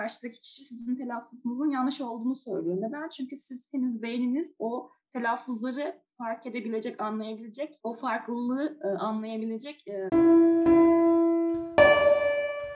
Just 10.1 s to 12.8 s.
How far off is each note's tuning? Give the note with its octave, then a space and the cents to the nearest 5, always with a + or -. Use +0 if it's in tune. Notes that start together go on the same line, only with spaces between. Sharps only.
E4 +20
E4 +25
D5 -30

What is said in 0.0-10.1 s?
karşıdaki kişi sizin telaffuzunuzun yanlış olduğunu söylüyor. Neden? Çünkü siz henüz beyniniz o telaffuzları fark edebilecek, anlayabilecek, o farklılığı e, anlayabilecek e,